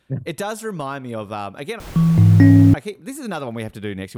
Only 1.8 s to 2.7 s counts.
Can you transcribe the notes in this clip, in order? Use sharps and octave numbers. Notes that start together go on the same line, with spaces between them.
E3
G#2
C#4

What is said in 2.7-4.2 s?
I keep this is another one we have to do next year.